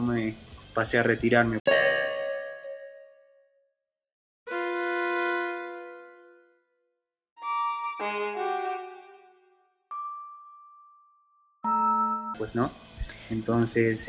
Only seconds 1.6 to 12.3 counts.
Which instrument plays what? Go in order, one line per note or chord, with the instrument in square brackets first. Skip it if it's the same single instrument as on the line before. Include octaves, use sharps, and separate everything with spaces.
[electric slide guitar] C#5 D#5
[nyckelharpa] F4 B4
[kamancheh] A#5 D6
G#3
F#4 G4
[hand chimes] D6
[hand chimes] A3 A#5 [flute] E6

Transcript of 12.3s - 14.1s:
pues, ¿no? Entonces,